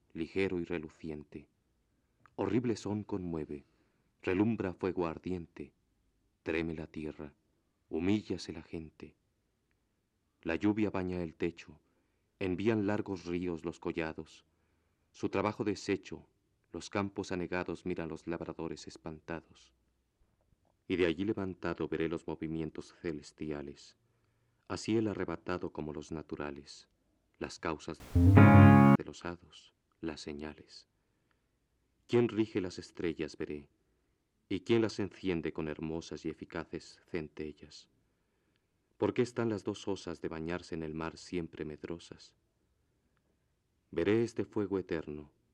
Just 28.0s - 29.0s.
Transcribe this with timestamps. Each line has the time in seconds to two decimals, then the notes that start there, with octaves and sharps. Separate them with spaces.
28.15 F2
28.26 G2
28.37 G#2 C#3 G#3 C#4 F4
28.53 G2